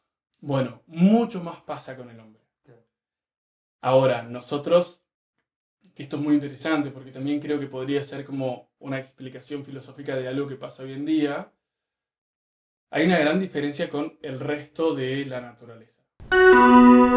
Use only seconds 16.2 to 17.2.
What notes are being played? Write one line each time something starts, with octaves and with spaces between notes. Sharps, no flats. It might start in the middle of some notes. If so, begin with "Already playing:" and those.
F#4
B3